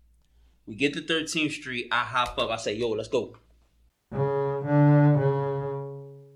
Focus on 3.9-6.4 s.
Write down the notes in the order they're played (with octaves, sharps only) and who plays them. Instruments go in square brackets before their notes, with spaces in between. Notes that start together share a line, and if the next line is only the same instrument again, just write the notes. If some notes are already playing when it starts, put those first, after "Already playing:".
[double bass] C#3
D3
C#3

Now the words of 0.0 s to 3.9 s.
We get to 13th Street. I hop up. I say, "Yo, let's go."